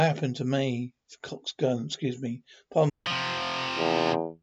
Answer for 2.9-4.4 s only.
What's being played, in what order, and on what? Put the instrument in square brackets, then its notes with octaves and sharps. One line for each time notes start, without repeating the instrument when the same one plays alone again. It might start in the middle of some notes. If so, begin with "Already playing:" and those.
[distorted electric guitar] C3 F3
[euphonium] E2